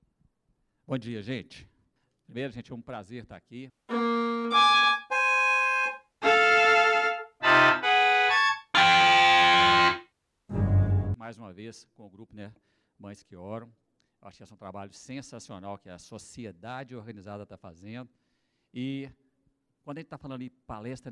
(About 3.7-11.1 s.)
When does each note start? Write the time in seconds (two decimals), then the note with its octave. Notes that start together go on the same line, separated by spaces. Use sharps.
3.90 A#3
4.51 G#5 D6
5.11 C5 G#5
6.23 A4 F5
7.43 C3 D#4 F4 A5 B5
7.82 G#4 B4 F#5
8.29 A5 C#6 G#6 A6
8.75 F4 G5
10.52 G1 C2 F#2 G#3